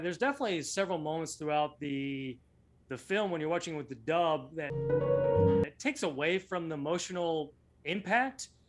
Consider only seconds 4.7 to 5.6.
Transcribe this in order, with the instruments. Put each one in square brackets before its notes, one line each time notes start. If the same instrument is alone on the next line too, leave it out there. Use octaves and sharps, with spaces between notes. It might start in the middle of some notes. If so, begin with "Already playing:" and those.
Already playing: [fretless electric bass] F#1 F#2 C#3 E3 [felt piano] A#4
[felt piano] B4
C#5
A#4
[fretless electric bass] G2 E3 G3 C#4 [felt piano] A#4